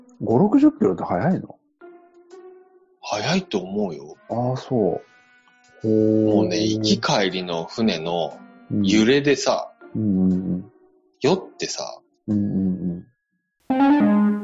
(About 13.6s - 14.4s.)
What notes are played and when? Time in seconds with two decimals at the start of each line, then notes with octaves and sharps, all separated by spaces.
13.70 C4
13.80 C#4
13.90 D4
14.00 G#3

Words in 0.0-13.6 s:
5、60キロって速いの？速いと思うよ。ああ、そう。ほもうね、行き帰りの船の揺れ。れでさ、うんうん酔ってさ、うん。うんうん